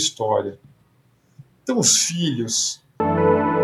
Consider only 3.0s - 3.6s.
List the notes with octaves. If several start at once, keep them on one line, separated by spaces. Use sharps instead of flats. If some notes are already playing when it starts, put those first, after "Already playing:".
Already playing: F#2 E3 A3 D4 A4
B4
A4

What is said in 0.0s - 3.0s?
história. Então os filhos,